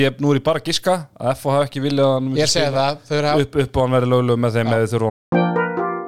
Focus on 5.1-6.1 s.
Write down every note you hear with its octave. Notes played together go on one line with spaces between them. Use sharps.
F3 A#3 D4 G5
A#4 B4
F4 G4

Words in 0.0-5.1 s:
ég, nú er ég bara að giska að F hafi ekki viljað að hann Ég segi það, þau hafa- upp, upp og hann verið löglegur með þeim eða þau þurfa